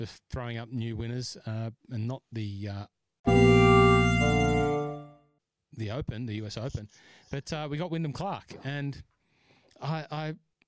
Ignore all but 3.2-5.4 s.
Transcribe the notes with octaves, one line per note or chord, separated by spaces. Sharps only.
A#1 B3 G4 F5
D3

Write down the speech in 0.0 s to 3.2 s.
throwing up new winners, uh, and not the uh,